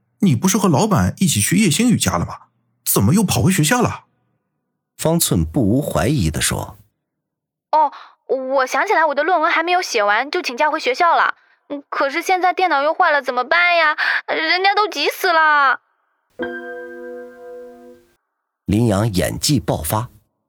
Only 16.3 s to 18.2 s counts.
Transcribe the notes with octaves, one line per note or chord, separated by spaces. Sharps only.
B3 F4 G6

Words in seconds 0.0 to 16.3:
你不是和老板一起去叶星宇家了吗？怎么又跑回学校了？方寸不无怀疑的说：“哦，我想起来我的论文还没有写完，就请假回学校了。可是现在电脑又坏了，怎么办呀？人家都急死了。”